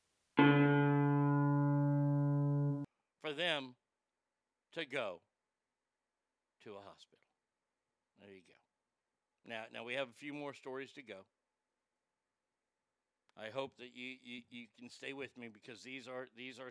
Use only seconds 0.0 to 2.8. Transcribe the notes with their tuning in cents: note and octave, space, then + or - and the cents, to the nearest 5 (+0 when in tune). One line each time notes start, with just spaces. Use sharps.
D3 -40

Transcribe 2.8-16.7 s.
for them to go to a hospital. There you go. Now, now we have a few more stories to go. I hope that you, you, you can stay with me because these are these are